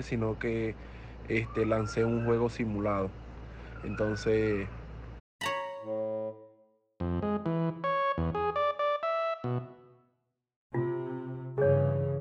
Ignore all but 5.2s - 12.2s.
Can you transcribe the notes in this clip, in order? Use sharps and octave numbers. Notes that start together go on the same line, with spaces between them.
C#5 A#5 B5
A2
F2
G#3
E3
C#5
E2
G#4
D5
D5
E5
B2
C3 F4
G2 C#3 E3 G#4 C#5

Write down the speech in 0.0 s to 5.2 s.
sino que este, lancé un juego simulado. Entonces,